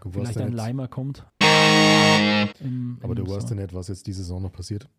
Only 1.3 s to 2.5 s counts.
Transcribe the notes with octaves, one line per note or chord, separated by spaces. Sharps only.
G#2 D#3 A#5 C#6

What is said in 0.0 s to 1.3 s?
Vielleicht ein Leimer kommt.